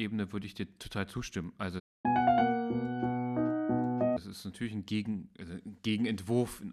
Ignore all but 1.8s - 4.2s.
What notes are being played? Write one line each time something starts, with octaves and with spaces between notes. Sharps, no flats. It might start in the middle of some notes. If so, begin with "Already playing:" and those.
B2 G#5
F#5
F5
A#3 F#5
B2
B2
D#4
B2
B2 D#5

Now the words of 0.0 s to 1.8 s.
Ebene würde ich dir total zustimmen. Also